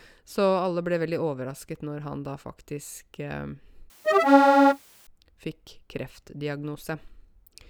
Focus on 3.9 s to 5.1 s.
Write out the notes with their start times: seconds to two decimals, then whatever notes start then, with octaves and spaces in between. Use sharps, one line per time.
4.06 D#5
4.12 G4
4.18 E5
4.24 C#4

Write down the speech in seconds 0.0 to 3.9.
Så alle ble veldig overrasket når han da faktisk øh,